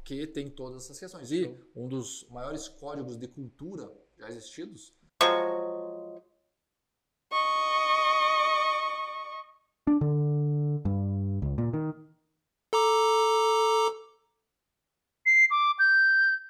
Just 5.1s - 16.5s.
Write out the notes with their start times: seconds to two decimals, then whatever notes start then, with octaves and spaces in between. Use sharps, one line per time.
5.21 F3 F#3 G#3 C#6
7.32 D#5 C#6
9.87 D4
10.01 D3
10.85 G2
11.42 C#2
11.58 A#2
11.74 D#3
12.73 A4 A#5 D6
15.26 C7
15.51 D6
15.79 G6